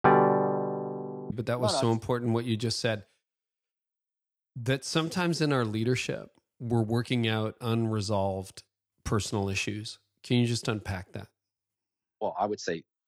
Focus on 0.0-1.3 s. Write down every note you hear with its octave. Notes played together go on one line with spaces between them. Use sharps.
B2 D3 G3 D5 G#5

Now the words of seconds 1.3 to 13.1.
but that was no, no, so important what you just said that sometimes in our leadership we're working out unresolved personal issues. Can you just unpack that? Well i would say